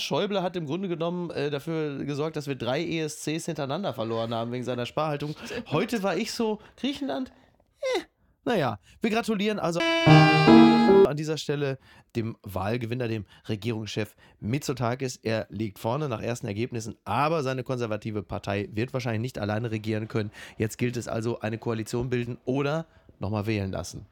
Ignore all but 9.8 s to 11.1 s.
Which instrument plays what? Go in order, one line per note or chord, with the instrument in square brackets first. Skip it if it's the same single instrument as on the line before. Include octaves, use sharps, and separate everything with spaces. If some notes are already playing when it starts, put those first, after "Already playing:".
Already playing: [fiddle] E4
[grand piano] D#3 [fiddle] G4
[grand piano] A#3 E4 [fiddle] G#4
[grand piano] G3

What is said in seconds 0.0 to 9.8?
Schäuble hat im Grunde genommen äh, dafür gesorgt, dass wir drei ESCs hintereinander verloren haben wegen seiner Sparhaltung. Heute war ich so, Griechenland, eh, naja, wir gratulieren also